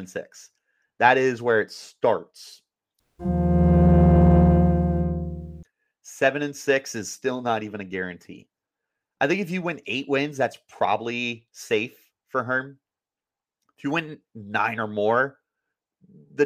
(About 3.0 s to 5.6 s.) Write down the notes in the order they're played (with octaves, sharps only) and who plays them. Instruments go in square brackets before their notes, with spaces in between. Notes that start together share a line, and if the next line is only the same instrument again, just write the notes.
[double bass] D#2 F3